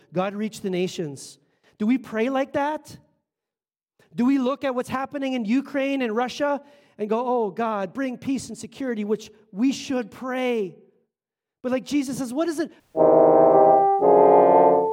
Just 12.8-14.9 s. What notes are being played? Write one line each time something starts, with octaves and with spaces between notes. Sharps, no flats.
E2 C3 D#3
G4
F#2 D3 F3 G#4
A4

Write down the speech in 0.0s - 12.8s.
God, reach the nations. Do we pray like that? Do we look at what's happening in Ukraine and Russia and go, oh, God, bring peace and security, which we should pray? But like Jesus says, what is it?